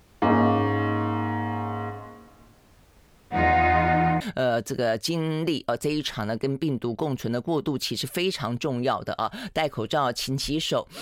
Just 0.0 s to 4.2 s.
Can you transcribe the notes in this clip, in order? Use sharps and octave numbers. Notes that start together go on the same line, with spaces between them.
G#2 A#3 C#4 D#4
E2 D#4 F4 F#5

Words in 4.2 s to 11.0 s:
呃这个经历呃这一场呢跟病毒共存的过渡，其实非常重要的啊。戴口罩，勤洗手，